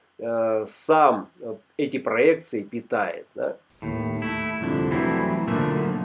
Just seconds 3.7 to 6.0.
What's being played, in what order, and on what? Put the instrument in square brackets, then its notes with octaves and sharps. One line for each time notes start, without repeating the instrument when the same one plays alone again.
[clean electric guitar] D#2 A2
A3 E4
C2 F2 D3
E3 F#3 G3 A3 C4 E4
B1 D3 F3 A3 A#3 E5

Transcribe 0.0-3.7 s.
сам эти проекции питает. Да?